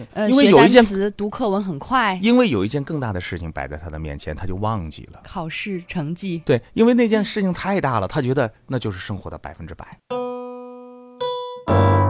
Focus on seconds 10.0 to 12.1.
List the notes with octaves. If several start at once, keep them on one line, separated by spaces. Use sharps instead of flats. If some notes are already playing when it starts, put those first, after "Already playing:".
B3
B4
G1 D2 G2 A#2 E4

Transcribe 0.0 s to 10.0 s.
呃，因为有一件，词、读课文很快，因为有一件更大的事情摆在他的面前，他就忘记了。考试成绩，对，因为那件事情太大了，他觉得那就是生活的百分之百。